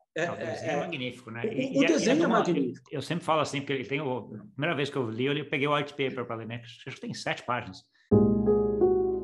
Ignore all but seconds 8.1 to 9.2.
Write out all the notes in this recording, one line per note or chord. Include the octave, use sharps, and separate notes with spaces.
C2 A#2 G#3 G#4
G#4
F#4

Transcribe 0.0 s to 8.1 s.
É, o desenho é, é, magnífico, né? E, o, é, desenho é, uma, magnífico. Eu sempre falo assim, porque ele tem o, a primeira vez que eu li, eu peguei o white paper para ler, né? Acho que tem sete páginas.